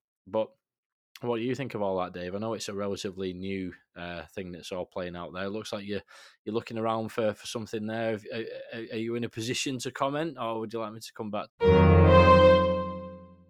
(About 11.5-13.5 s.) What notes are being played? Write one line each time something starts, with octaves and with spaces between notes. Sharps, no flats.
F2 D#3 F#3 A#4
C5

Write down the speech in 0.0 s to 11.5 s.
But what do you think of all that, Dave? I know it's a relatively new uh, thing that's all playing out there. It looks like you're you're looking around for, for something there. Are, are, you in a position to comment, or would you like me to come back